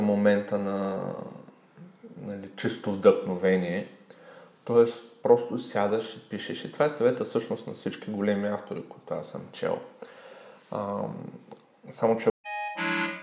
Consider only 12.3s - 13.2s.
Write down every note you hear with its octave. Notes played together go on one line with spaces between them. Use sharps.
D#5 G#5
F3 F#3 G#3 D4 E4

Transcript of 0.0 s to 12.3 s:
момента на нали, чисто вдъхновение. Тоест, просто сядаш и пишеш. И това е съвета всъщност на всички големи автори, които аз съм чел. А, само, че